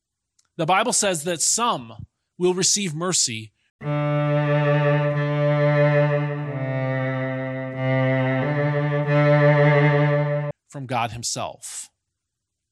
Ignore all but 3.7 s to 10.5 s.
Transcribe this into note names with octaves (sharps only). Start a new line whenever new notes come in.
D3
D3
C3
C3
D3
D3